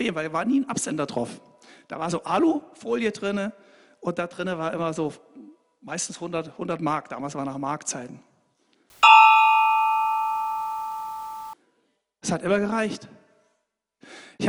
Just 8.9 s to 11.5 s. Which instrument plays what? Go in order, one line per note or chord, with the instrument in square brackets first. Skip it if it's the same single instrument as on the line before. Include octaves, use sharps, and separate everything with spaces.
[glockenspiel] A5 A#5 D6 E6 D#7 F7